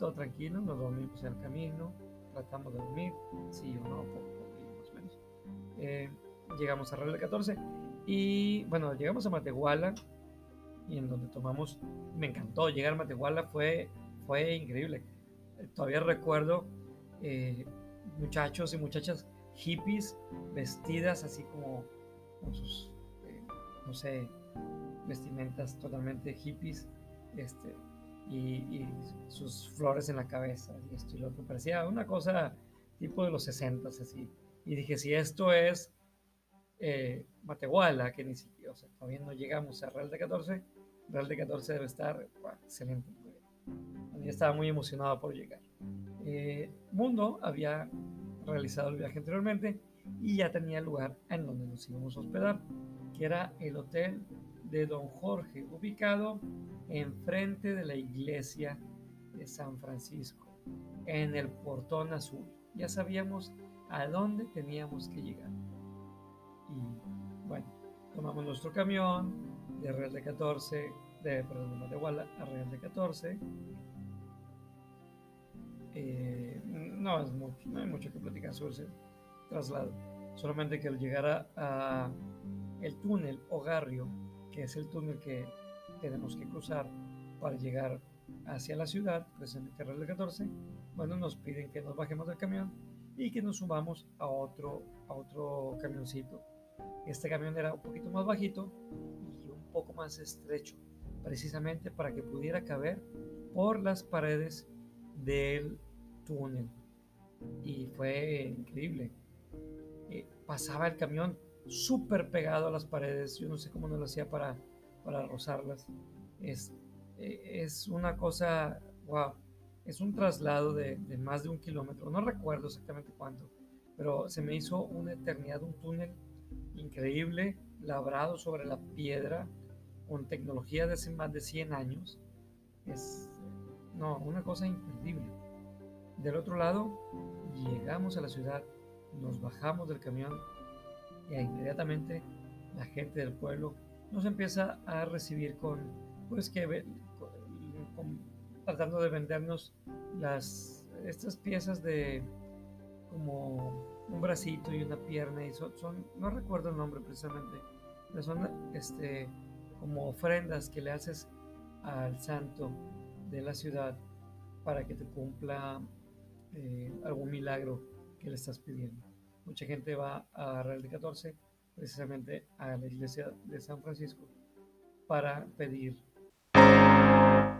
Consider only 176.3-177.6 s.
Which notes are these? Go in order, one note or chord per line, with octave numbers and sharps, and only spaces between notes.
G#1 G#3 C#4 C5 A#5